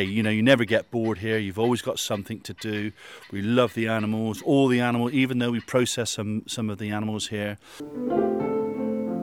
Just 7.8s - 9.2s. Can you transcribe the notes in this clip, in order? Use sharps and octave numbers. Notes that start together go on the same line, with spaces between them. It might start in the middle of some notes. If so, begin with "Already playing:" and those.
Already playing: D3
B3
A3 C4 F4
G4
D3 A4
A3 C4
F3